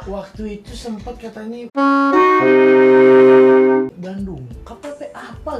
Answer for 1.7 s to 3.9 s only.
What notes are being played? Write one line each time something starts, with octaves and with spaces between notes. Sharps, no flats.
C#4
D#4 F#4
C3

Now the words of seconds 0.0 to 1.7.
waktu itu sempat katanya